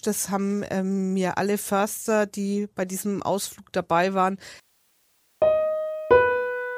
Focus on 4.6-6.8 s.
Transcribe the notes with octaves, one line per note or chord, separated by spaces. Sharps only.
D#5
B4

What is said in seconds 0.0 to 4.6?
Das haben ähm, mir alle Förster, die bei diesem Ausflug dabei waren,